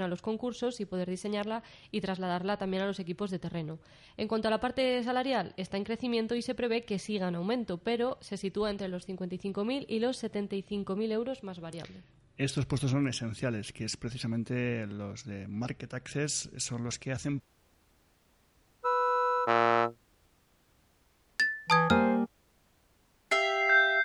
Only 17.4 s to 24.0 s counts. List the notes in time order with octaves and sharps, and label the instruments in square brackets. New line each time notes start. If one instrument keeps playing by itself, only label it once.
[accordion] B4 E6
[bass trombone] A#2 [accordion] E6
[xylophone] A6
[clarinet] E3 [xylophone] A5 D#6 G#6
[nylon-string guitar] G3 A#3 G#5 [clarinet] C5 [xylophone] F6
[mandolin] G4 E5 F5 [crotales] C7
[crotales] G6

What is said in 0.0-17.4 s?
a los concursos y poder diseñarla y trasladarla también a los equipos de terreno. En cuanto a la parte salarial, está en crecimiento y se prevé que siga en aumento, pero se sitúa entre los 55.000 y los 75.000 euros más variable. Estos puestos son esenciales, que es precisamente los de Market Access, son los que hacen